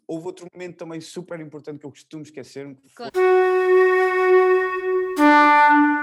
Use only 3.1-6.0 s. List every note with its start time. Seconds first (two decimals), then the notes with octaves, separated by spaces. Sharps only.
3.15 F#4
5.17 D4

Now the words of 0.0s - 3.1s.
Houve outro momento também super importante que eu costumo esquecer-me, que Conta.